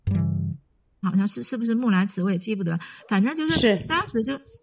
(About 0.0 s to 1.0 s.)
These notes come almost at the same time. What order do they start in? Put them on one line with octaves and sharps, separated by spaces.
G2 G3 E3 C#3